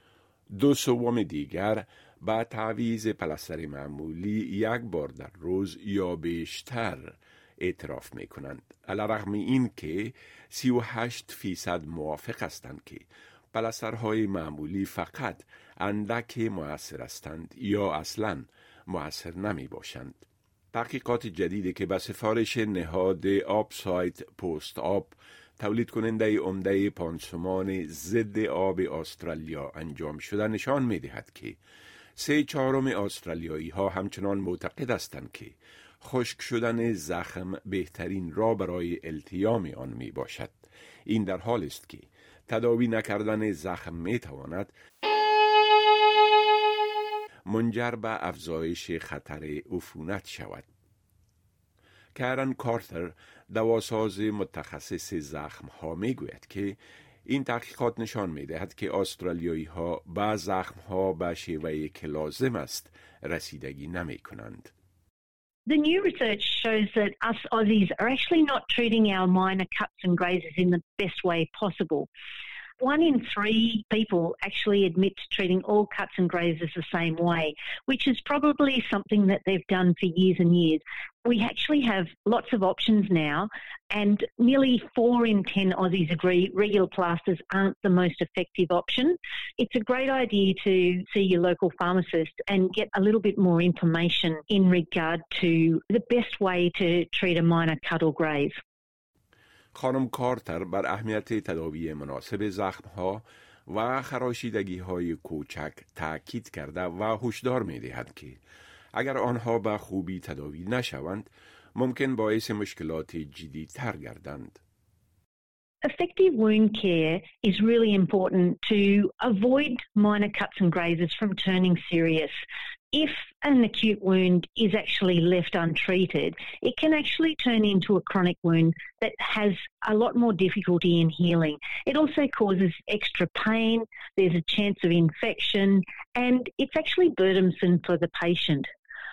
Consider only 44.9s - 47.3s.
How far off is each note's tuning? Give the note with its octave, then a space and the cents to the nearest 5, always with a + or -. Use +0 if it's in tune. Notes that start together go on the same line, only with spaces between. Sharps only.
G#4 +40